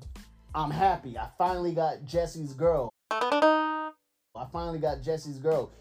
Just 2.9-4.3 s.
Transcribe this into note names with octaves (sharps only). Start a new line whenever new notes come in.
A3
B3
D4
D#4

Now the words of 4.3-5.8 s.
I finally got Jesse's girl.